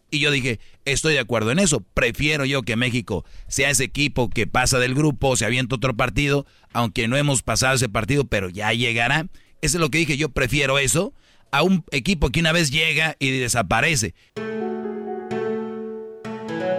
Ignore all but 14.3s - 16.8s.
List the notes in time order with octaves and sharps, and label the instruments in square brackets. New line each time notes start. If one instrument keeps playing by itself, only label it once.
[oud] A3 [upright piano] G#4
[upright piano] F#4
G#4
G#4
F#4
G#4
[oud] A3 [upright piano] F#4
[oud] A3
E3
F#3